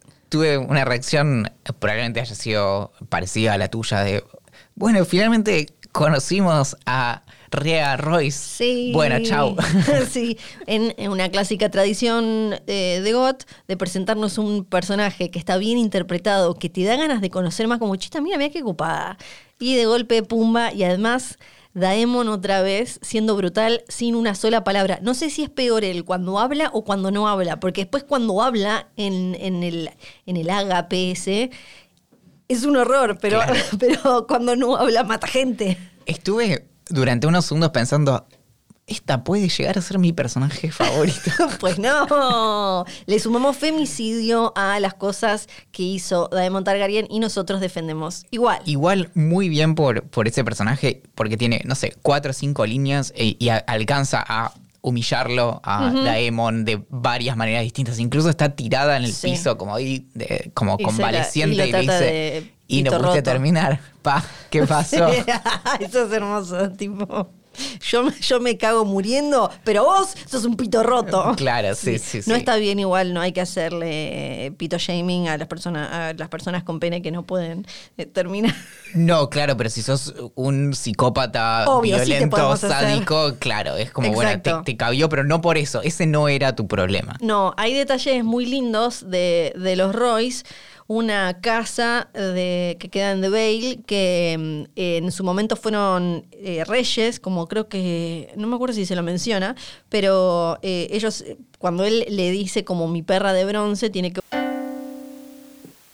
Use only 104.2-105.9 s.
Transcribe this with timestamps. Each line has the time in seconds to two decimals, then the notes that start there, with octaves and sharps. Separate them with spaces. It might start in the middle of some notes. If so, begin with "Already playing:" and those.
104.32 C4 D4 F#5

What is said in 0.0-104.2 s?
tuve una reacción, probablemente haya sido parecida a la tuya, de, bueno, finalmente conocimos a Rea Royce. Sí. Bueno, chau. sí, en, en una clásica tradición eh, de GOT de presentarnos un personaje que está bien interpretado, que te da ganas de conocer más como chista, mira, mira qué ocupada. Y de golpe, pumba, y además Daemon otra vez siendo brutal sin una sola palabra. No sé si es peor él cuando habla o cuando no habla, porque después cuando habla en, en el, en el es un horror, pero, Claro. pero cuando no habla mata gente. Estuve durante unos segundos pensando, esta puede llegar a ser mi personaje favorito. Pues no, le sumamos femicidio a las cosas que hizo Daemon Targaryen y nosotros defendemos igual. Igual muy bien por, por ese personaje, porque tiene, no sé, cuatro o cinco líneas e- y a- alcanza a humillarlo a Daemon de varias maneras distintas. Incluso está tirada en el Sí. piso como ahí, de- como Y se la- convaleciente y le dice, de y no pudiste roto". terminar. Pa, ¿qué pasó? Eso es hermoso, tipo. Yo, me- yo me cago muriendo, pero vos sos un pito roto. Claro, sí, sí, No sí. está bien igual, no hay que hacerle pito shaming a las personas, a las personas con pene que no pueden eh, terminar. No, claro, pero si sos un psicópata Obvio, sí violento, hacer. sádico, claro, es como, bueno, te, te cabió, pero no por eso. Ese no era tu problema. No, hay detalles muy lindos de, de los Royce. Una casa de, que queda en The que mm, en su momento fueron eh, reyes, como creo que, no me acuerdo si se lo menciona, pero eh, ellos, eh, cuando él le dice como mi perra de bronce, tiene que